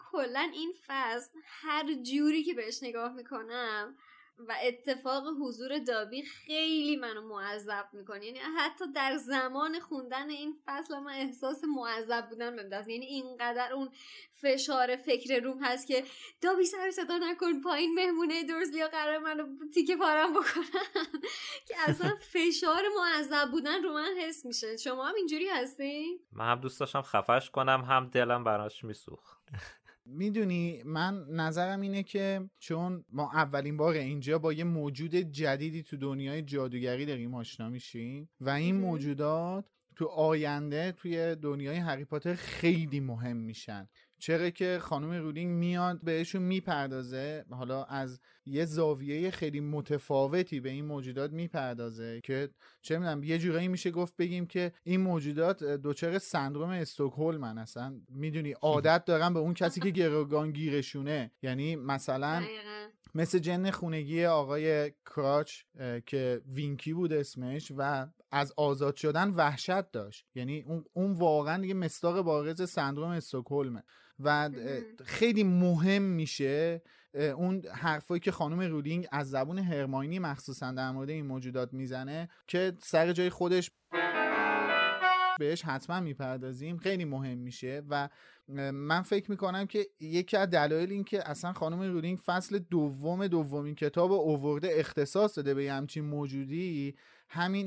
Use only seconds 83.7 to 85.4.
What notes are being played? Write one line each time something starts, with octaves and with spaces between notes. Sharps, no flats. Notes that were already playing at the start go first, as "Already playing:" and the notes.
D3 E3 F3 E4 F4
F3 A3 B3 C4 D#4
G#2 B2 A3 C#4 D4 G#4
F3 G3 B3 B4 D5 E5
F#4 F#5